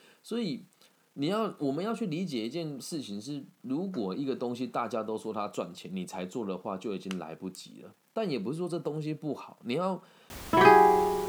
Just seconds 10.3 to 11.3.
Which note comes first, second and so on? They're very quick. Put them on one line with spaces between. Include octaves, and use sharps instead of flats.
E4 F#3 G4 G#4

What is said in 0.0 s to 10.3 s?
所以你要我们要去理解一件事情是，如果一个东西大家都说它赚钱，你才做的话，就已经来不及了。但也不是说这东西不好，你要。